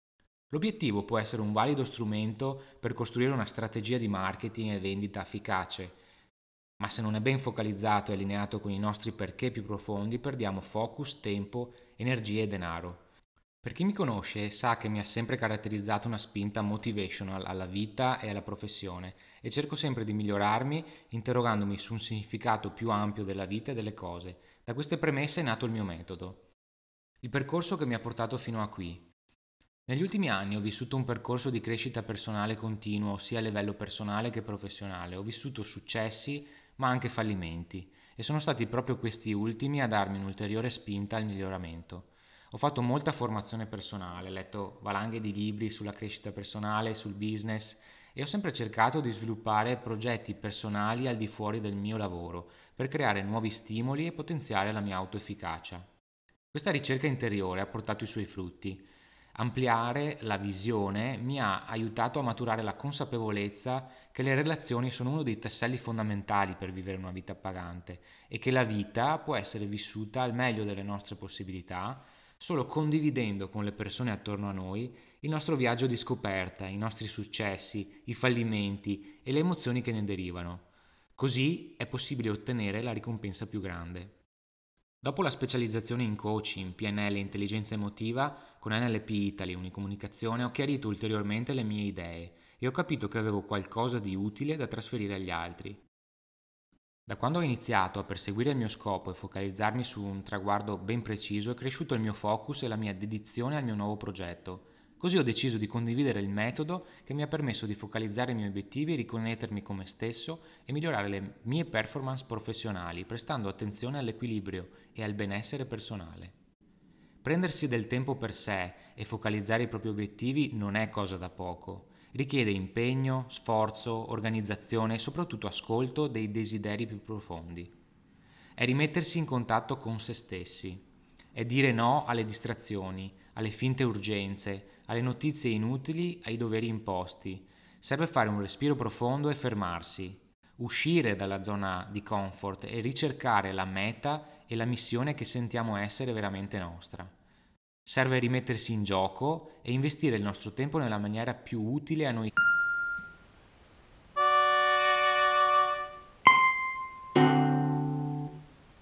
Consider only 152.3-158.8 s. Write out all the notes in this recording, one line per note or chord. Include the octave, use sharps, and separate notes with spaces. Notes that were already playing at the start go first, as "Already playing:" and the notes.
F6
F#4 D5
C6
D3 C4 F#4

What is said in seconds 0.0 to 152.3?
L'obiettivo può essere un valido strumento per costruire una strategia di marketing e vendita efficace, ma se non è ben focalizzato e allineato con i nostri perché più profondi, perdiamo focus, tempo, energie e denaro. Per chi mi conosce sa che mi ha sempre caratterizzato una spinta motivational alla vita e alla professione e cerco sempre di migliorarmi interrogandomi su un significato più ampio della vita e delle cose. Da queste premesse è nato il mio metodo. Il percorso che mi ha portato fino a qui. Negli ultimi anni ho vissuto un percorso di crescita personale continuo sia a livello personale che professionale. Ho vissuto successi, ma anche fallimenti, e sono stati proprio questi ultimi a darmi un'ulteriore spinta al miglioramento. Ho fatto molta formazione personale, ho letto valanghe di libri sulla crescita personale, sul business e ho sempre cercato di sviluppare progetti personali al di fuori del mio lavoro per creare nuovi stimoli e potenziare la mia autoefficacia. Questa ricerca interiore ha portato i suoi frutti Ampliare la visione mi ha aiutato a maturare la consapevolezza che le relazioni sono uno dei tasselli fondamentali per vivere una vita appagante e che la vita può essere vissuta al meglio delle nostre possibilità solo condividendo con le persone attorno a noi il nostro viaggio di scoperta, i nostri successi, i fallimenti e le emozioni che ne derivano. Così è possibile ottenere la ricompensa più grande. Dopo la specializzazione in coaching, PNL e intelligenza emotiva con NLP Italy Unicomunicazione ho chiarito ulteriormente le mie idee e ho capito che avevo qualcosa di utile da trasferire agli altri. Da quando ho iniziato a perseguire il mio scopo e focalizzarmi su un traguardo ben preciso è cresciuto il mio focus e la mia dedizione al mio nuovo progetto, Così ho deciso di condividere il metodo che mi ha permesso di focalizzare i miei obiettivi, riconnettermi con me stesso e migliorare le mie performance professionali, prestando attenzione all'equilibrio e al benessere personale. Prendersi del tempo per sé e focalizzare i propri obiettivi non è cosa da poco. Richiede impegno, sforzo, organizzazione e soprattutto ascolto dei desideri più profondi. È rimettersi in contatto con se stessi, è dire no alle distrazioni, alle finte urgenze, alle notizie inutili, ai doveri imposti. Serve fare un respiro profondo e fermarsi, uscire dalla zona di comfort e ricercare la meta e la missione che sentiamo essere veramente nostra. Serve rimettersi in gioco e investire il nostro tempo nella maniera più utile a noi